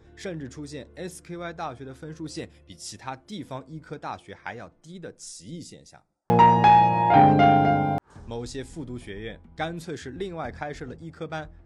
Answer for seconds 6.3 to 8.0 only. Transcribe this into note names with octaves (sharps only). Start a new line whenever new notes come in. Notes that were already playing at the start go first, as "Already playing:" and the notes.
Already playing: A#2 F3 A#3 G#5
A#5
G#5
F5
G2 D3 G#3 C4 G5
F5
F5